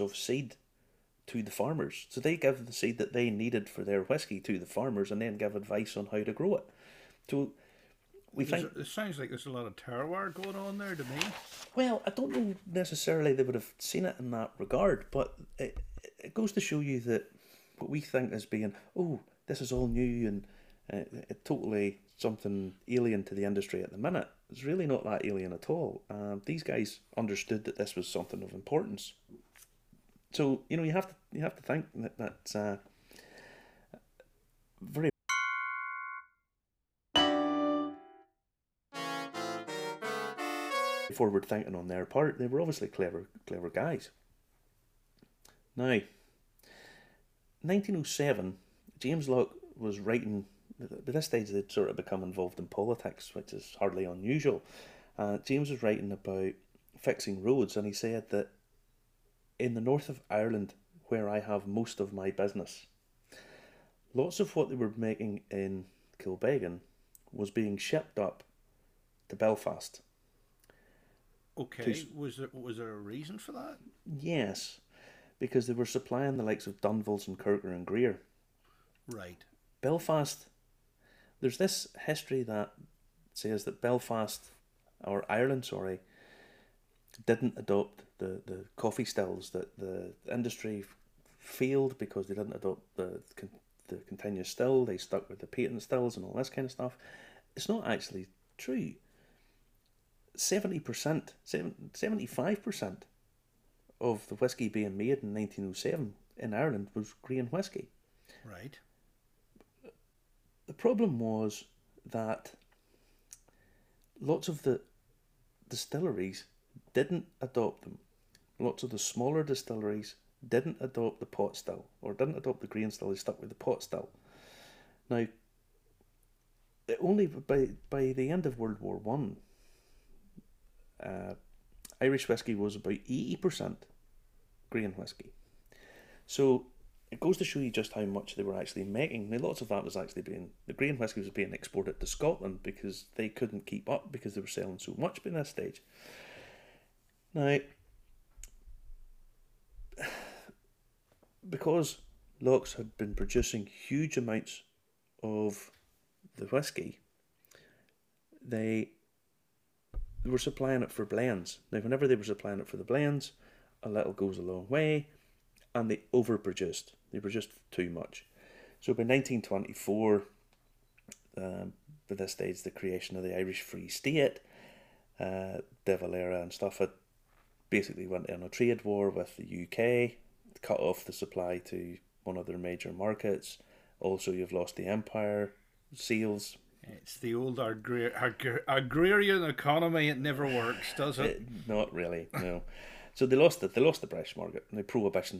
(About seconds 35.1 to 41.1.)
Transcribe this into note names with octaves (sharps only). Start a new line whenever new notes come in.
C6 C#6 F6 F#6 C7 C#7
F#2 D4 E4 F#4 G4 D5 F#7
C#3 E3 A#3 C#4
A2 E3 C4 F4
D#3 F#3 G3 A#4
C#3 G#3 A3 B3
D4 F4 F#4 A4 D#5
B3 C5 C#5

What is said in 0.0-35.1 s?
of seed to the farmers. So they give the seed that they needed for their whiskey to the farmers, and then give advice on how to grow it. So we think it sounds like there's a lot of terroir going on there to me. well, I don't know necessarily they would have seen it in that regard, but it, it goes to show you that what we think as being, oh, this is all new and uh, it totally something alien to the industry at the minute, is really not that alien at all. Um, these guys understood that this was something of importance. So you know you have to you have to think that that's uh, very